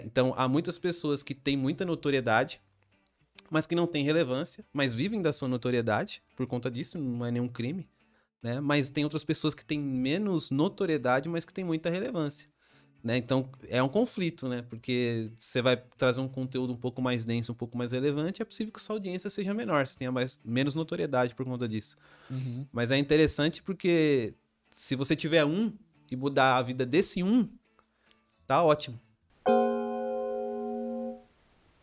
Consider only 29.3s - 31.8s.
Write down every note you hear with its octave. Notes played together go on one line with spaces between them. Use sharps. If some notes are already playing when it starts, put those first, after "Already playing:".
A#3 G#4 C5 F#5